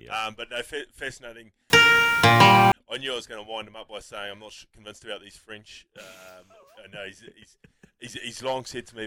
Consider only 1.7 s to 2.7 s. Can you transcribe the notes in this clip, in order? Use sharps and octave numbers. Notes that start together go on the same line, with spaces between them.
A#4
A#2
G3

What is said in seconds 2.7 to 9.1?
I knew I was going to wind him up by saying I'm not sh- convinced about these French. Um, I know he's, he's, he's he's long said to me